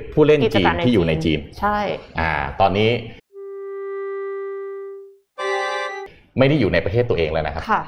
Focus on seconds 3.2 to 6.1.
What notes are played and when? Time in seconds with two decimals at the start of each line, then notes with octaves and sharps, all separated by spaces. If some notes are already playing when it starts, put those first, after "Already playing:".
3.33 G4
5.38 G4 G#4 C5 D5 D6 B6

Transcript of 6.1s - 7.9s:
ไม่ได้อยู่ในประเทศตัวเองแล้วนะครับ